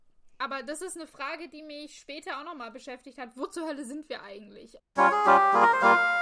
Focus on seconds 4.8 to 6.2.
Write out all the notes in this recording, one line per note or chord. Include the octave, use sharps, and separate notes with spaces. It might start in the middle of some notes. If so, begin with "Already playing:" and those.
G3 C#4 F4 C#5
G#4
G3 C#4 F4 G4
G3 A#3 F4 G#4
A#4
C5
G3 A#3 F4 F5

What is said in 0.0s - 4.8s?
Aber das ist eine Frage, die mich später auch nochmal beschäftigt hat. Wo zur Hölle sind wir eigentlich?